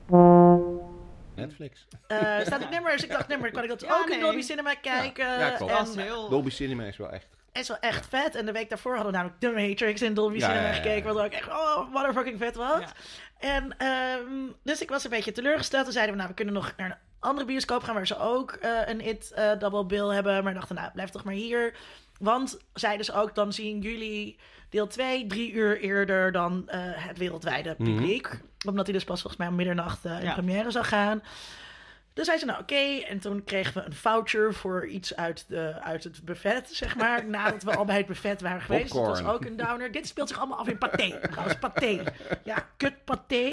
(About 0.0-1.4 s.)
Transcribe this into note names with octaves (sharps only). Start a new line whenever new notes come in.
F3